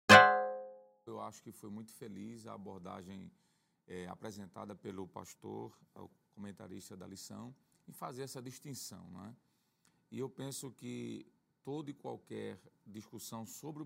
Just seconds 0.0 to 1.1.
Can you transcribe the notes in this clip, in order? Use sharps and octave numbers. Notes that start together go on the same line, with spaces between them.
G#4 C5 D5 E5 F#5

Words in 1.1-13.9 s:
Eu acho que foi muito feliz a abordagem é, apresentada pelo pastor, o comentarista da lição, em fazer essa distinção. Não é? E eu penso que toda e qualquer discussão sobre o